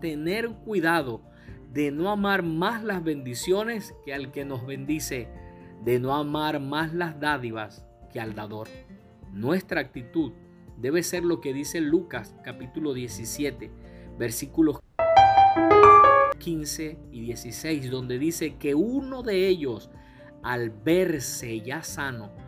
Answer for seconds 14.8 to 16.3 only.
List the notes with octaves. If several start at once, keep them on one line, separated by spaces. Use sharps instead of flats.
E5
G5
G5
E4
G#4
D6
C#5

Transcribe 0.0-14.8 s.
tener cuidado de no amar más las bendiciones que al que nos bendice, de no amar más las dádivas que al dador. Nuestra actitud debe ser lo que dice Lucas capítulo 17, versículos